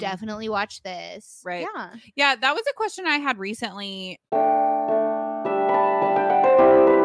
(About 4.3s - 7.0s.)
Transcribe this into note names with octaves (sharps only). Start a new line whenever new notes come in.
A3 D4 G5
A3 D4
G3 D4 E5
B5
A5
G3 D4 A5
G5
F#5
C5
G3 C4 E4 G4
B4